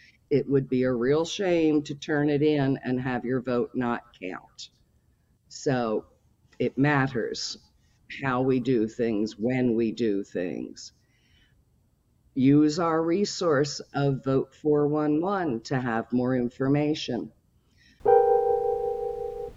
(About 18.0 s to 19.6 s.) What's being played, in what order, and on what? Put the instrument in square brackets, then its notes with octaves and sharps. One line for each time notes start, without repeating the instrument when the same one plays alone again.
[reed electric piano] G#4 A#4 B4 G5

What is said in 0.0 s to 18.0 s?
It would be a real shame to turn it in and have your vote not count. So it matters how we do things, when we do things use our resource of Vote 411 to have more information.